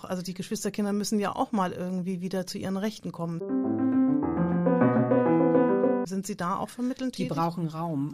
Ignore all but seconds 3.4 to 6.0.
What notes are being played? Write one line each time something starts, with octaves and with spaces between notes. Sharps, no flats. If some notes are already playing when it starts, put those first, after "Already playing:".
Already playing: G3
C4
A2
C4
C4
D3
E2
F3
F3
B3
B2
B2
B3
E3
B3
B3
G3
B3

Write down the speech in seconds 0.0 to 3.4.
Also die Geschwisterkinder müssen ja auch mal irgendwie wieder zu ihren Rechten kommen.